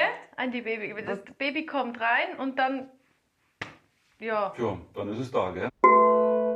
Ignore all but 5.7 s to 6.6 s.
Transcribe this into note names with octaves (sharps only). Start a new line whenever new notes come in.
A3 F#4 B4